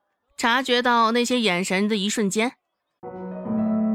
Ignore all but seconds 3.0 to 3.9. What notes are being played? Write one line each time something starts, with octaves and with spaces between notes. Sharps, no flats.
F#3 B4
D#5
A2
E5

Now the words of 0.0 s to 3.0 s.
察觉到那些眼神的一瞬间，